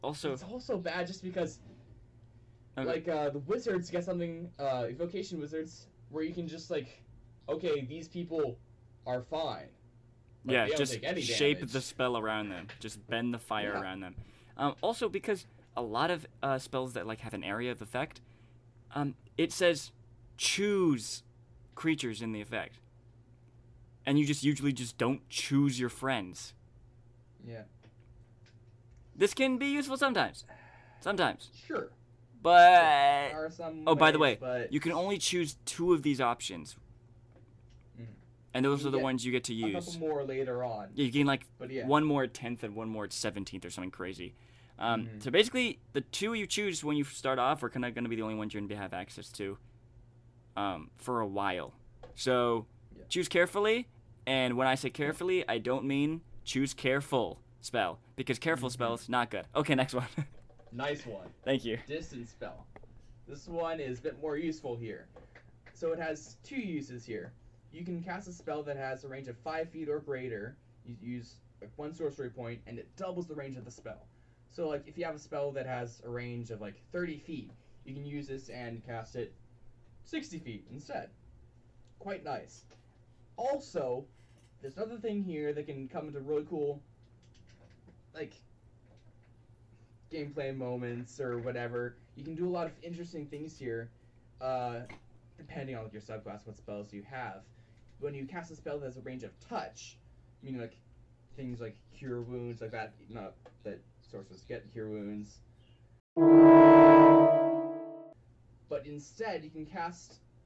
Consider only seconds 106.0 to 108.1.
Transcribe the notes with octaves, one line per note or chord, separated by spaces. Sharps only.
D3 D#3 E4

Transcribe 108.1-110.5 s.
but instead you can cast